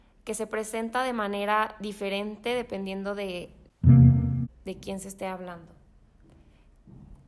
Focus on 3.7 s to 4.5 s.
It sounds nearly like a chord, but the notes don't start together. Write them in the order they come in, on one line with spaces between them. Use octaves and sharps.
E2 C3 A#3